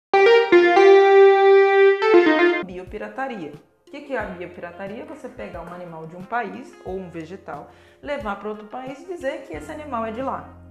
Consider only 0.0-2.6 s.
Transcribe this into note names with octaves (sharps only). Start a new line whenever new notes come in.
G4
A#4
F4
G4
A4
F4
D#4
F4